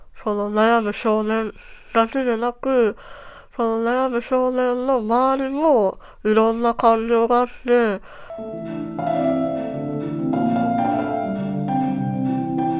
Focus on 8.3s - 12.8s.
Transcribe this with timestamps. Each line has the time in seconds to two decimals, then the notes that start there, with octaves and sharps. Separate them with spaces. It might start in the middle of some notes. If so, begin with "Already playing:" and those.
Already playing: E5
8.38 A3
8.53 E3
8.69 D4
8.83 D4
8.98 E3 F5
9.06 E5
9.13 C4 D5
9.24 C4 E5
9.43 C4
9.58 A3
9.73 D3
9.88 A3
10.03 E3
10.19 C4
10.33 A#2 F5
10.48 F3
10.56 F5
10.63 A#3
10.78 D4 G5
10.85 F5
10.92 A3 E5
10.99 F5
11.09 A3
11.23 G3
11.38 D3
11.53 D3
11.67 C4 G5
11.83 G3
11.98 C3
12.13 C4
12.28 E3
12.43 C4
12.57 E3 G5